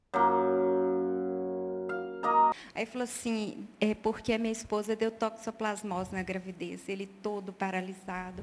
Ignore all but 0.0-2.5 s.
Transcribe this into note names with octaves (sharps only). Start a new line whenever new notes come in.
F#2 A#3
F5
A#3 D#5 A#5